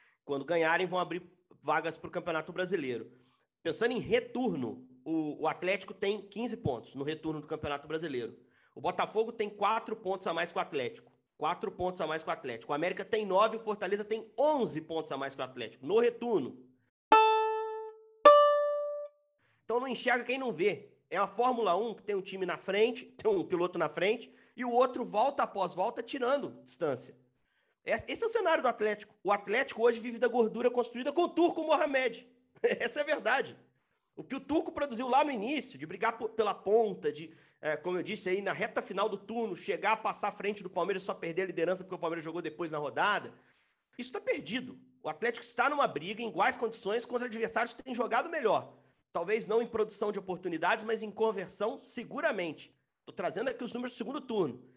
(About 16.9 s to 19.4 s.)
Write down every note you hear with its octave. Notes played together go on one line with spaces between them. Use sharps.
A4
D5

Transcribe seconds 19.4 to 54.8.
Então não enxerga quem não vê. É a Fórmula 1 que tem um time na frente, tem um piloto na frente, e o outro volta após volta tirando distância. Esse é o cenário do Atlético. O Atlético hoje vive da gordura construída com o turco Mohamed. Essa é a verdade. O que o turco produziu lá no início, de brigar pela ponta, de, é, como eu disse aí, na reta final do turno, chegar a passar à frente do Palmeiras e só perder a liderança porque o Palmeiras jogou depois na rodada, isso está perdido. O Atlético está numa briga em iguais condições contra adversários que têm jogado melhor. Talvez não em produção de oportunidades, mas em conversão, seguramente. Estou trazendo aqui os números do segundo turno.